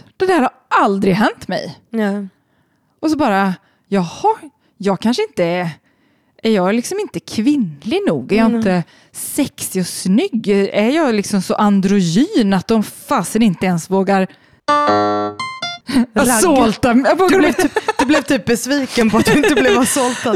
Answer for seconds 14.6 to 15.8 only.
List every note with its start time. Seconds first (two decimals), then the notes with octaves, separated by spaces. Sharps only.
14.68 D4
14.87 G#2
15.40 C6
15.63 F5